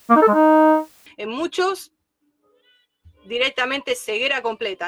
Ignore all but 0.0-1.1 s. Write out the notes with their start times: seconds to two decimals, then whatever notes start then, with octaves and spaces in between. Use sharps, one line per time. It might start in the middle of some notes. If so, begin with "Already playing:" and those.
0.10 A#3
0.16 D#4
0.22 A4
0.28 G#3
0.34 D#4